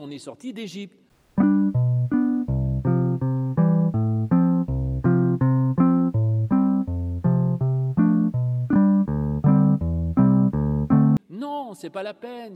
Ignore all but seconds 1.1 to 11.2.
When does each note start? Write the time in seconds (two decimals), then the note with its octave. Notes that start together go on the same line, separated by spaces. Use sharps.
1.38 G3 B3
1.43 D4
1.75 B2
2.12 B3 D4
2.48 C2
2.85 C3 F3
3.21 C3
3.57 E3 G3
3.94 A2
4.31 F3 C4
4.68 C2
5.04 C3 F3
5.41 C3
5.78 F3 C4
6.14 A2
6.51 G3 C4
6.87 F2
7.24 C3 F3
7.61 C3
7.97 F3 A3 D4
8.34 B2
8.70 B3 D4
8.75 G3
9.08 D2
9.44 D3 G3 C4
9.81 E2
10.17 C3 G3 C4
10.53 D2
10.90 D3 A3 C4